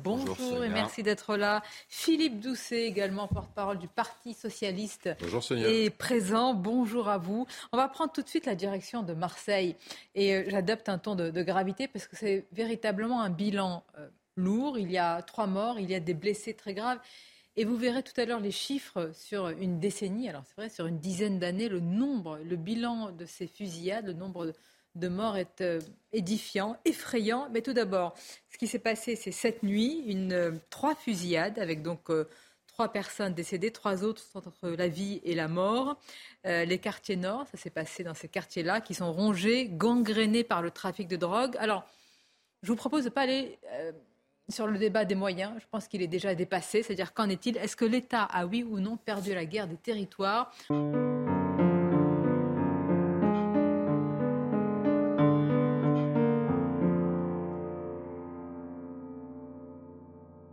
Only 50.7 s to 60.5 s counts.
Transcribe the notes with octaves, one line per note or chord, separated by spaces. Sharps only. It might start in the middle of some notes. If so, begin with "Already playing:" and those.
Already playing: D3
B3
F#2
F3
D3
B3
F#2
F3
G#3
D4
D3
B3
G#3
D4
D3
B3
D3
A#3
F2
F3